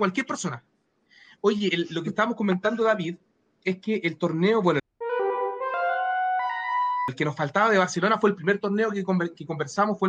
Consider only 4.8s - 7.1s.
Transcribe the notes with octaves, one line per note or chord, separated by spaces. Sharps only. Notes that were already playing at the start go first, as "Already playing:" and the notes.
A#4
B4
G4
B4
C5
F5
F#5
B5
A#5
B5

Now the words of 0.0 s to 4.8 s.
cualquier persona. Oye, lo que estábamos comentando, David, es que el torneo, bueno,